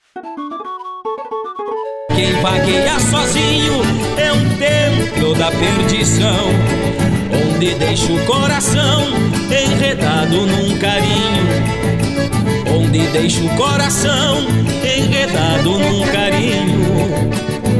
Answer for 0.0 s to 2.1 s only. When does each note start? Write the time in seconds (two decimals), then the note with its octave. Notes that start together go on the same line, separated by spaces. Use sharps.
0.16 F#4
0.23 E4 A5
0.37 D4 C#6
0.50 E4 D6
0.60 G#4
0.64 F#4 C#6
0.79 B5
0.84 C#6
1.05 A4 C#6
1.18 C#5 A5
1.25 B4
1.31 A4 C#6
1.44 F#4 D6
1.55 C#6
1.59 G#4
1.65 B4 C#6
1.71 A4 B5
1.85 C#5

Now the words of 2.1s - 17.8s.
quem vagueia sozinho um templo da perdição Onde deixa o coração enredado num carinho. Onde deixa o coração enredado num carinho